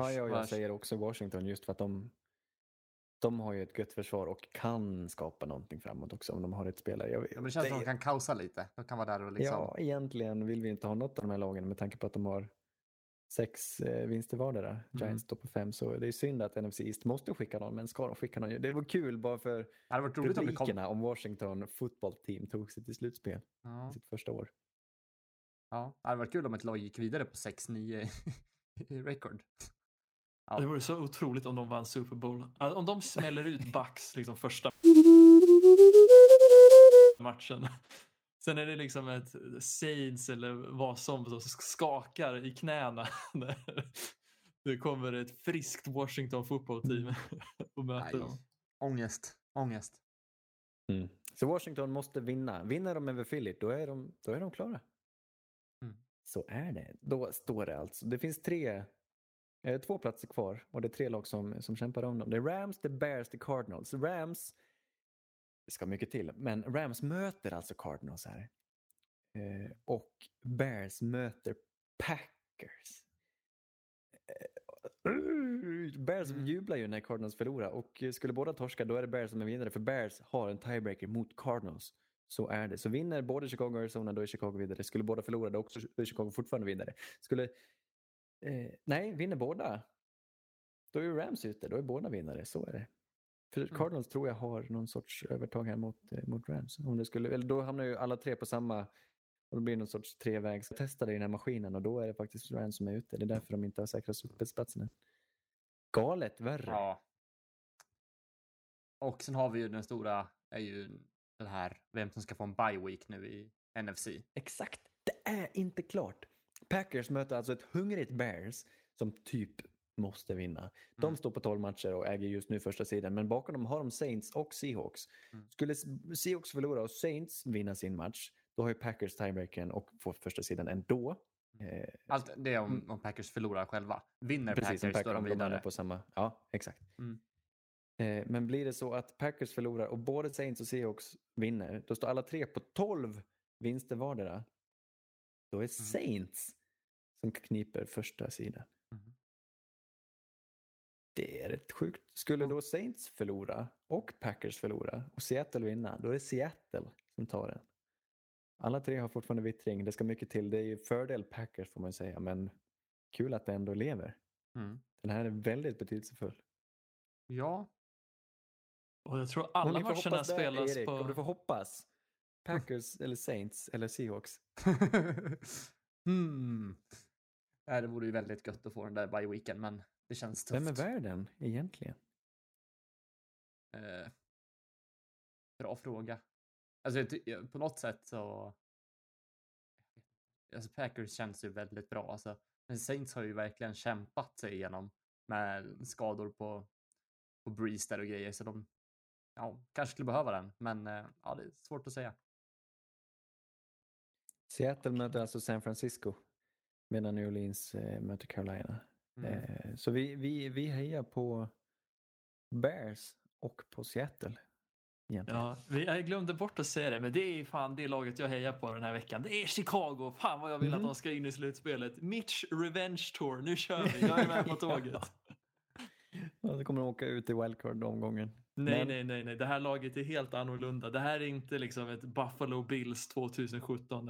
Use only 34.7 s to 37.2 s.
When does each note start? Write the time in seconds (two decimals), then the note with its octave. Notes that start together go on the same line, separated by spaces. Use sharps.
34.85 E4
34.95 D#4
35.04 E4
35.41 F#4
35.47 F4
35.62 F#4
35.77 G4
35.93 G#4
36.08 B4
36.29 C5
36.40 C5
36.49 B4
36.70 C5
36.91 B4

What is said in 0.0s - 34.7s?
Ja, ja, jag Vad- säger också Washington just för att de, de har ju ett gött försvar och kan skapa någonting framåt också om de har ett spelare. Jag, Ja, men det känns som att de kan kausa lite. De kan vara där och liksom... Ja, egentligen vill vi inte ha något av de här lagen med tanke på att de har sex eh, vinster vardera. Mm. Giants står på fem så det är synd att NFC East måste skicka någon men ska de skicka någon? Det var kul bara för Det varit roligt om det kom... om Washington football team tog sig till slutspel Ja. sitt första år. ja, det hade varit kul om ett lag gick vidare på 6-9 i record. Ja. Det vore så otroligt om de vann Super Bowl. Alltså, Om de smäller ut Bucks liksom första